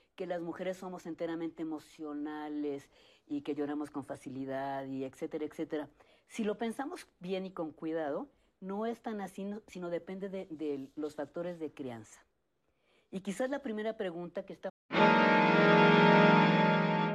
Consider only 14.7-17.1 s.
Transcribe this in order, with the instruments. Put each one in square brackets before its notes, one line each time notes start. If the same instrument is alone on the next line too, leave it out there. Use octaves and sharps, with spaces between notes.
[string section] E3 F#3 G#3 A#3 D4 D#4